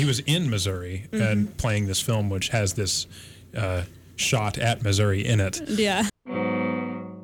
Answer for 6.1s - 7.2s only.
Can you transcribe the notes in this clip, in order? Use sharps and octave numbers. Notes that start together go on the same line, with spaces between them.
G#2 F#3 B3